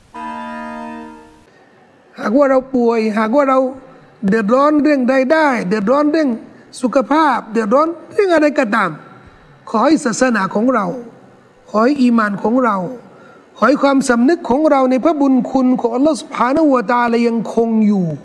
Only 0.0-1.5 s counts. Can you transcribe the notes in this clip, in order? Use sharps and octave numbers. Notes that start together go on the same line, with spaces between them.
A#3 D#4 A5 B5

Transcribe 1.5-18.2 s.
หากว่าเราป่วย หากว่าเราเดือดร้อนเรื่องใดได้ เดือดร้อนเรื่องสุขภาพ เดือดร้อนเรื่องอะไรก็ตามขอให้ศาสนาของเราขอให้อีมานของเราขอให้ความสำนึกของเราในพระบุญคุณของอัลลอฮฺสุบฮานาวะตาลยังคงอยู่